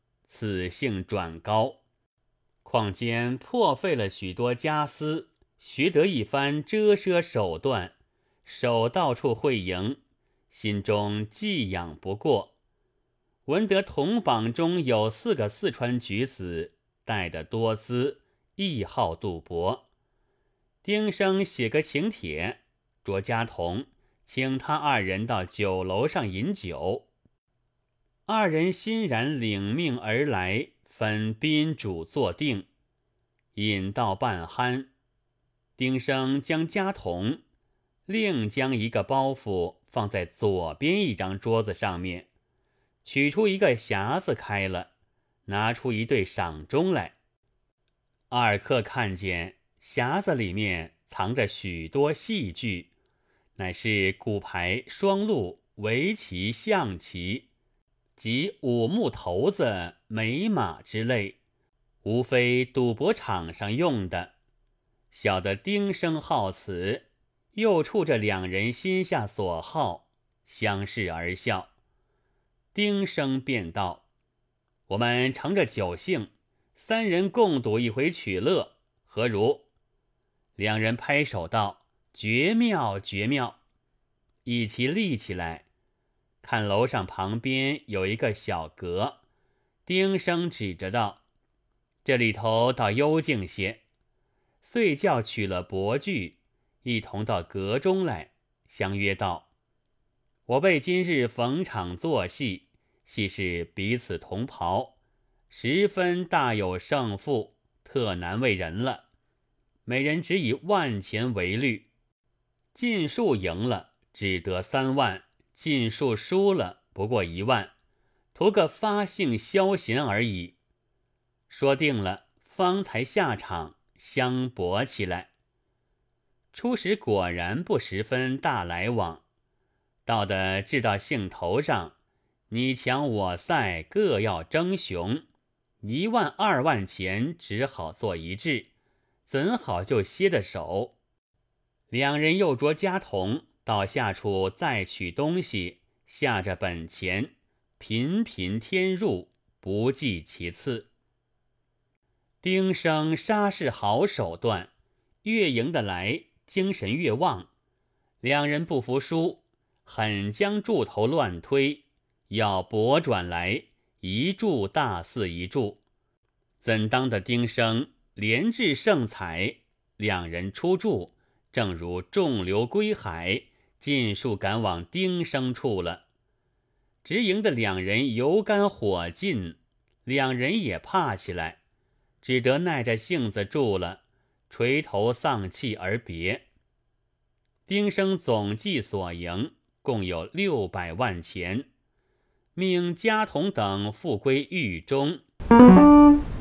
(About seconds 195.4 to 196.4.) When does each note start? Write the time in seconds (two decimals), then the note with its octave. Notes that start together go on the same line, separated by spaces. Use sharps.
195.51 A#3
195.59 B3
195.68 F#3
195.76 D4